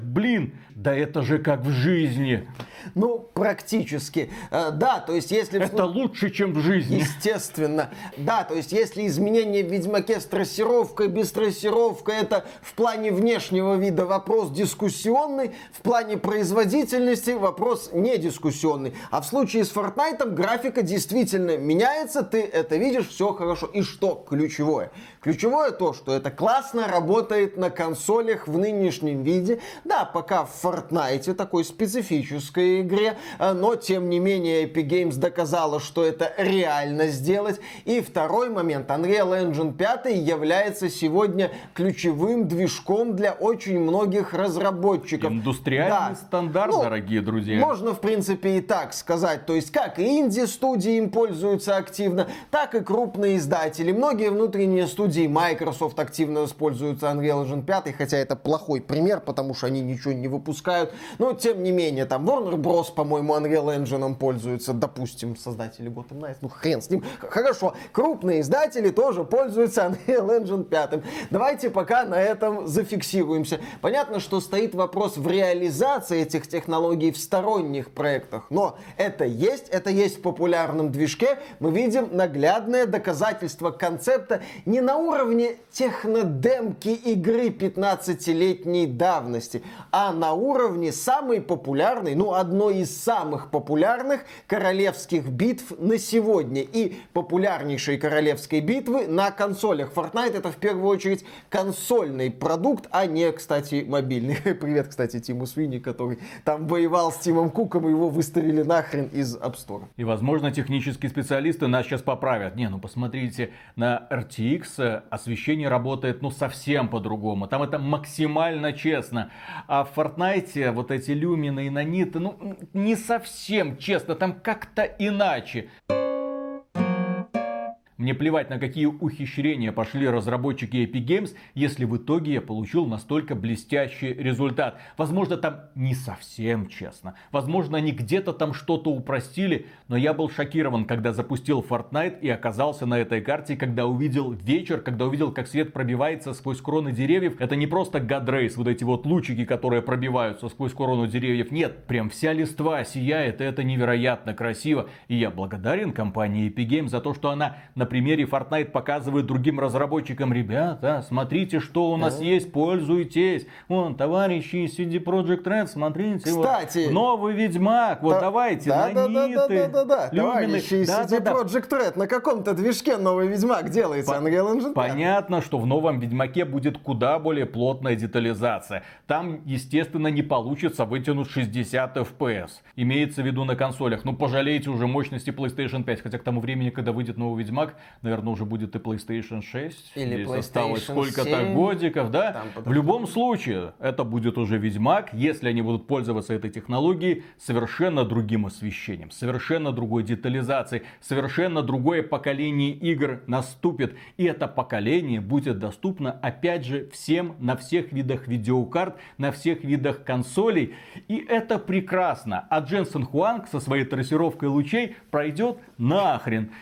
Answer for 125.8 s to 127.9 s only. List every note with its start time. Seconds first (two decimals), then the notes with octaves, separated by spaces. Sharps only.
125.89 C#4 B4 C5 D5
126.75 F3 F#3 A#3
127.34 A#3 C#5 D5